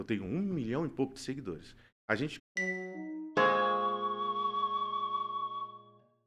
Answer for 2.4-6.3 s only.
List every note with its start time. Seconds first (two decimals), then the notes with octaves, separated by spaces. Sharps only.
2.57 F#3 B6
2.93 D#4
3.37 A#2 G#3 C5 C#6